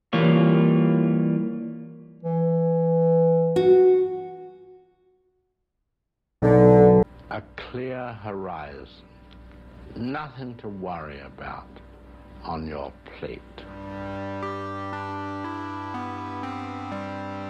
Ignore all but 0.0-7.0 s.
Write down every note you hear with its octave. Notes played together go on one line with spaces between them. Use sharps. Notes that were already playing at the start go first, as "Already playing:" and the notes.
E3 G3 A#3 F4 C#5
E3
F#4
B1 D3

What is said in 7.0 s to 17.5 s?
a clear horizon, nothing to worry about on your plate.